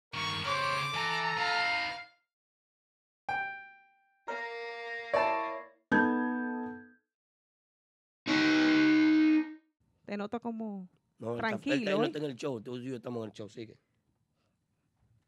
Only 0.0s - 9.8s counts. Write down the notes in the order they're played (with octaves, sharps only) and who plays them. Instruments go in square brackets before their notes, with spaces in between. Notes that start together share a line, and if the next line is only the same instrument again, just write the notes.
[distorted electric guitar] G2 D#3 [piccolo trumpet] A#4 [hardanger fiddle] C#6
[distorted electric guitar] C#3 G4 [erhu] C5 [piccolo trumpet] C#5 [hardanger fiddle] D6
[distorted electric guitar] E3 [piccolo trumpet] A4 [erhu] A#5
[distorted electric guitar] D#4 B4 [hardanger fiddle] F5
[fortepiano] G5
[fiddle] A#3 [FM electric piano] A#4
[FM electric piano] E4 C#5 [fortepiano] D5 A5
[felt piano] B3 D#4 A4 A5 G6 G#6
[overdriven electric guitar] D#4 C#5